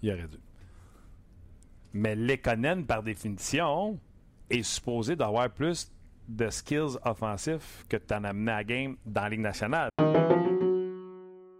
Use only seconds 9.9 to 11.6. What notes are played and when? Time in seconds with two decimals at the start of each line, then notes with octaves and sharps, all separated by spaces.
9.99 D#3
10.14 E3
10.30 F3
10.45 F#3
10.61 F#3